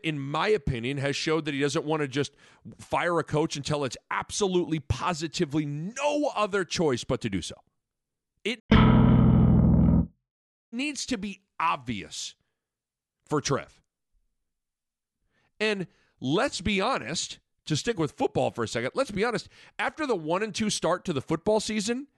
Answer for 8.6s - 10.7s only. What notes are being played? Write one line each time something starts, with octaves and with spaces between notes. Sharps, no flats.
E1 B1 A3